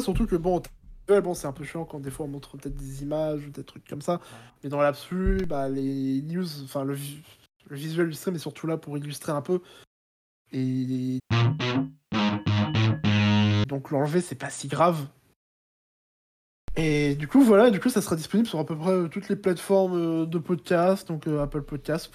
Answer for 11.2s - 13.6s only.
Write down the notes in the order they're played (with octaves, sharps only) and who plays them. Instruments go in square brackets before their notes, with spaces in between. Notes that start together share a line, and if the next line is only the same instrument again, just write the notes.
[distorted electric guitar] A#2
B2
A2
G#2
G#2
A2
G#2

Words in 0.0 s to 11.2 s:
surtout que bon. Visuel, Bon, c'est un peu chiant quand des fois on montre peut-être des images ou des trucs comme ça. Mais dans l'absolu, bah, les news, enfin le, vi- le visuel du stream est surtout là pour illustrer un peu. Et